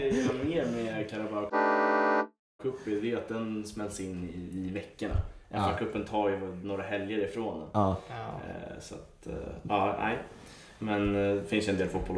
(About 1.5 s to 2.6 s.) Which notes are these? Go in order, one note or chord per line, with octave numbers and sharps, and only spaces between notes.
A3 D4 D#4 G4 B4